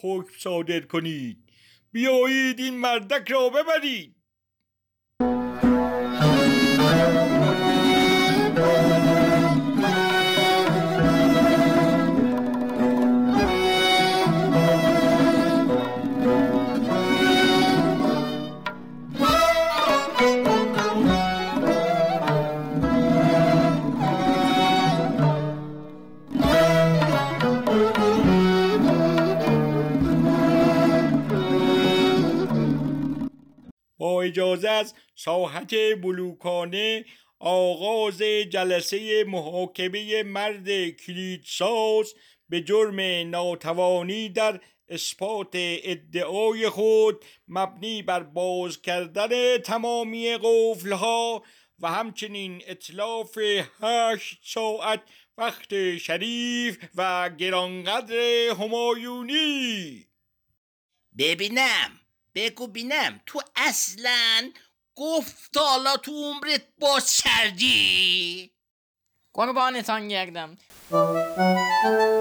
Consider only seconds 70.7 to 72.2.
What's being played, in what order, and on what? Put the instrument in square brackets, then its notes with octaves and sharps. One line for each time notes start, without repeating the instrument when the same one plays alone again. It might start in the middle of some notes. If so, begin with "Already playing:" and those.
[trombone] E3 [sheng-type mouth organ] D5
[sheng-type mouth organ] E5
[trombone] F#3 [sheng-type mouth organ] F#5
[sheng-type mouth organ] B5
A5
[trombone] A3 [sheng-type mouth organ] G5
[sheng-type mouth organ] A5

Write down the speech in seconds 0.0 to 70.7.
حکم صادر کنید. بیایید این مردک را ببرید. اجازه از ساحت بلوکانه آغاز جلسه محاکمه مرد کلیدساز به جرم ناتوانی در اثبات ادعای خود مبنی بر باز کردن تمامی قفلها و همچنین اطلاف هشت ساعت وقت شریف و گرانقدر همایونی. ببینم. بگو بینم تو اصلا گفت حالا تو عمرت باز کردی؟ قربانتان گردم.